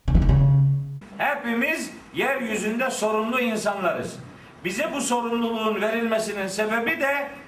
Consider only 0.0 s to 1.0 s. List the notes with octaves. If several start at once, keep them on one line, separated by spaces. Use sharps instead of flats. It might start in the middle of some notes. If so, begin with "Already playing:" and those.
D3
E3
D#3
C#3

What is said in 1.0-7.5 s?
Hepimiz yeryüzünde sorumlu insanlarız. Bize bu sorumluluğun verilmesinin sebebi de